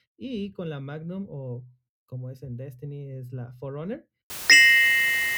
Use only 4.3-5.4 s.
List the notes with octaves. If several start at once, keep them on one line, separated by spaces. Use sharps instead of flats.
A#6 C7 E7 F#7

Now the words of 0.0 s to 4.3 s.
Y con la Magnum, o como es en Destiny, es la Forerunner,